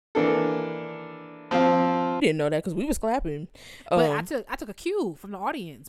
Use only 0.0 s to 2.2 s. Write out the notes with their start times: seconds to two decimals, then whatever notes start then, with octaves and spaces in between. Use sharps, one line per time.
0.15 E3 A#3 D4 A4
1.51 F3 C4 F4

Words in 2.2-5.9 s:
didn't know that because we was clapping. But I Um, took I took a cue from the audience.